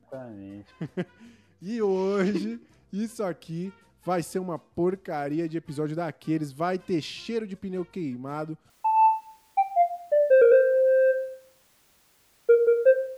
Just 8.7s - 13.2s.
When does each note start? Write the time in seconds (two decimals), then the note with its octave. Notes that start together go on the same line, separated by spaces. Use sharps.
8.84 A5
9.57 G5
9.76 F5
10.12 D5
10.30 C5
10.42 A#4
10.52 C5
12.49 A#4
12.67 A#4
12.85 C5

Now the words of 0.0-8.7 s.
Exatamente. E hoje, isso aqui vai ser uma porcaria de episódio daqueles. Vai ter cheiro de pneu queimado,